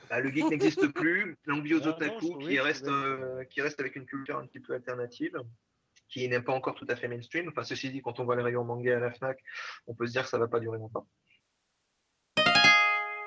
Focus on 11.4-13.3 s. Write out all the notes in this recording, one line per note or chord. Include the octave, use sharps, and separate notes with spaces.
D#5
F5
G#5
G#4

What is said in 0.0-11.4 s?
Bah, le geek n'existe plus. Longue vie aux Ah, non, otaku qui oui, reste euh, qui reste avec une culture un petit peu alternative, qui n'est pas encore tout à fait mainstream. Enfin, ceci dit, quand on voit les rayons manga à la Fnac, on peut se dire que ça va pas durer longtemps.